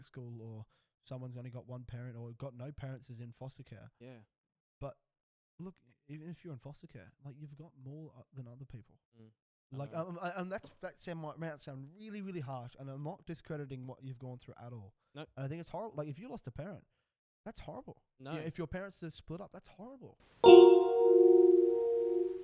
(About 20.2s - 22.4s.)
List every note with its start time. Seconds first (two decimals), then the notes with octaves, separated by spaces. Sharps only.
20.44 F4 F#4 A#4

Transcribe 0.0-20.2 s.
school or someone's only got one parent or got no parents is in foster care. Yeah. Look, even if you're in foster care, like you've got more uh, than other people. Mm. Like, um, I- and that's that sound might, might sound really, really harsh, and I'm not discrediting what you've gone through at all. No. and I think it's horrible. Like if you lost a parent, that's horrible. No. You know, if your parents are split up, that's horrible.